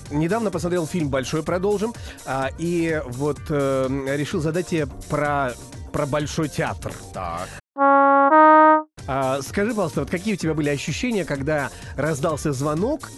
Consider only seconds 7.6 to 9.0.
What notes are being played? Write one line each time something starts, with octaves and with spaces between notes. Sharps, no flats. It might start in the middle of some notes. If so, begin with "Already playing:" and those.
C#4
D#4